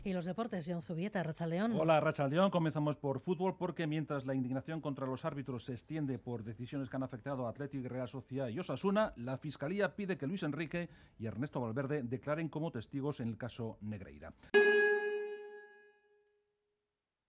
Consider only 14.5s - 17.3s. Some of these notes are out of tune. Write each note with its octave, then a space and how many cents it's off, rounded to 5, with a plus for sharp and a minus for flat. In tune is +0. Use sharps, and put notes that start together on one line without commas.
G#4 +0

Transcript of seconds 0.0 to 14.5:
Y los deportes, John Zubieta, Rachaldeón. Hola, Rachaldeón. Comenzamos por fútbol porque mientras la indignación contra los árbitros se extiende por decisiones que han afectado a Atlético, Real Sociedad y Osasuna, la Fiscalía pide que Luis Enrique y Ernesto Valverde declaren como testigos en el caso Negreira.